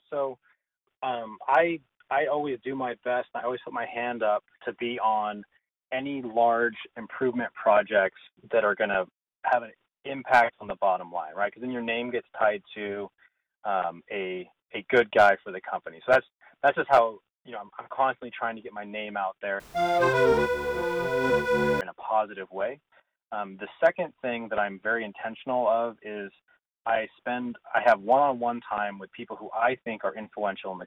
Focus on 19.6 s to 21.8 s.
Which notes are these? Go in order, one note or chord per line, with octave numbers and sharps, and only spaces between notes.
F3 F5
C3 C5
B4
D2 A#4
B4
D2
F3
C3
D2
D2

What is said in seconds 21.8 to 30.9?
in a positive way. Um, the second thing that I'm very intentional of is I spend I have one-on-one time with people who I think are influential in the